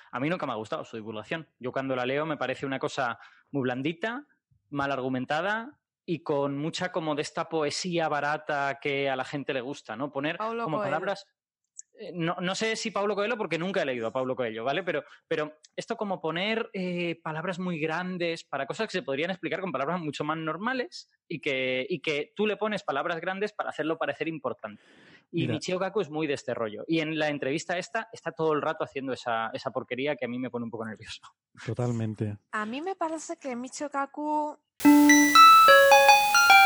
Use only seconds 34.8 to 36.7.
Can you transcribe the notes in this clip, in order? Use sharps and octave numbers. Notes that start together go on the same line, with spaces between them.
D4
B6
E6
C#5
G#5
G#5
F6
G5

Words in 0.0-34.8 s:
A mí nunca me ha gustado su divulgación. Yo cuando la leo me parece una cosa muy blandita, mal argumentada y con mucha como de esta poesía barata que a la gente le gusta, ¿no? Poner como palabras no, no, sé si Pablo Coelho, porque nunca he leído a Pablo Coelho, ¿vale? Pero, pero esto como poner eh, palabras muy grandes para cosas que se podrían explicar con palabras mucho más normales y que, y que tú le pones palabras grandes para hacerlo parecer importante. Y Michio Kaku es muy de este rollo. Y en la entrevista esta está todo el rato haciendo esa, esa porquería que a mí me pone un poco nervioso. Totalmente. A mí me parece que Michio Kaku